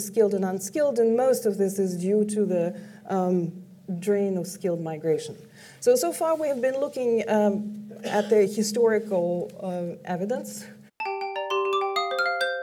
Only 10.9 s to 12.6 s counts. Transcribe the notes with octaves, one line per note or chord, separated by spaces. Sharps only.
A5
G4 G5
G5
D5 A#5
G4 C6
G4
D6
G5
F5 D#6
C5
F6
F5
C5 G6